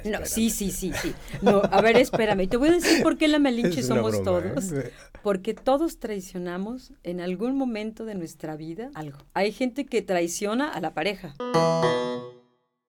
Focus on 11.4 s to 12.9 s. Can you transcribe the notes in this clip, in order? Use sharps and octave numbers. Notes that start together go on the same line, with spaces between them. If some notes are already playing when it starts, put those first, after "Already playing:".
Already playing: B3
E3
B2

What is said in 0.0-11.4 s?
No, sí, sí, sí, sí. No, a ver, espérame. Te voy a decir por qué la Malinche Es somos broma, todos. ¿eh? Porque todos traicionamos en algún momento de nuestra vida algo. Hay gente que traiciona a la pareja.